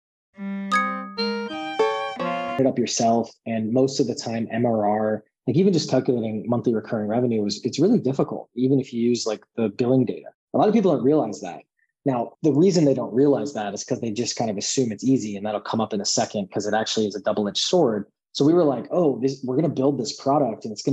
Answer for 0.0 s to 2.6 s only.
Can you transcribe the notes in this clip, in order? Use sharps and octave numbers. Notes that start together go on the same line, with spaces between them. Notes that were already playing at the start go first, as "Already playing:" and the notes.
G3
C4 D#6 G#6 C#7
G#3 A#4
D#4 G5
A4 C#5
F3 B3 F4 C#5